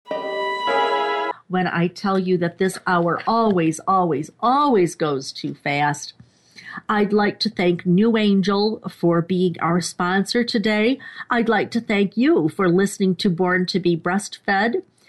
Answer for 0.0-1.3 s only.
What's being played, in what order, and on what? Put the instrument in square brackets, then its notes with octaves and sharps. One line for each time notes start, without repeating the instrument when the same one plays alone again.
[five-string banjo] G4 D#5 [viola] B5
[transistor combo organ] E4 F5 G#5 [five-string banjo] G#4 A#4 C#5